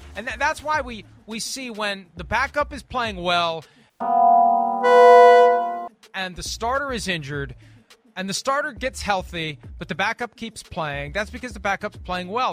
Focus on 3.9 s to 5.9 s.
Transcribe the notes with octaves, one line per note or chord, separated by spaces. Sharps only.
G3 A#3 B3
F4 B4 G#5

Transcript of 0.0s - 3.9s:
and tha- that's why we we see when the backup is playing well